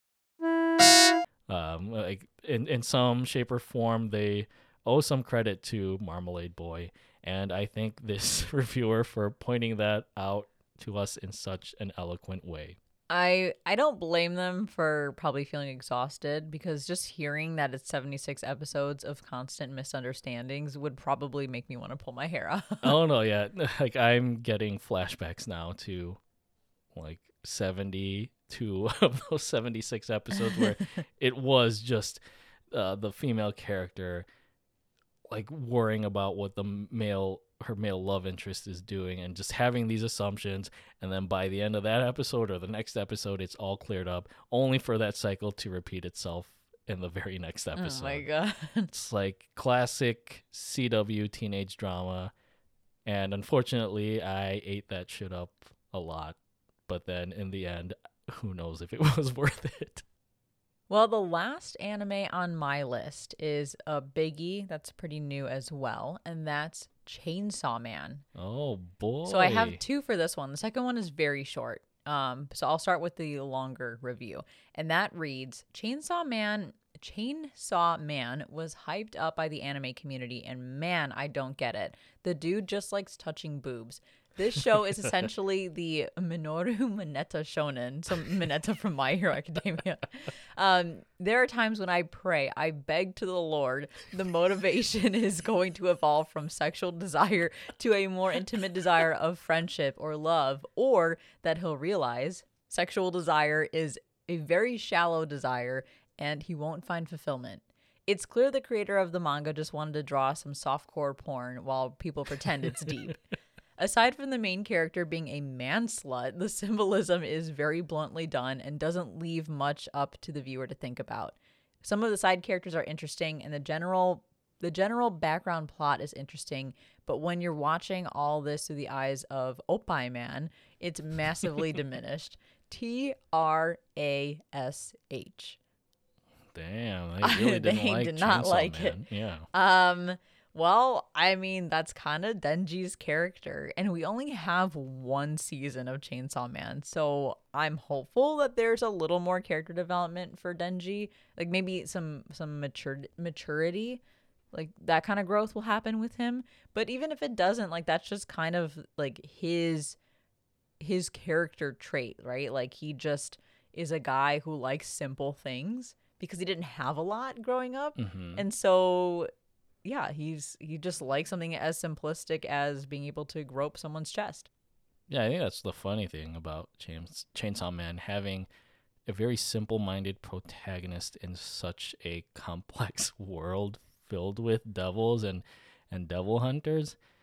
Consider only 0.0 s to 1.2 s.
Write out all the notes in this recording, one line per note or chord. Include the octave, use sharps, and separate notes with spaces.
E4
F#4 F5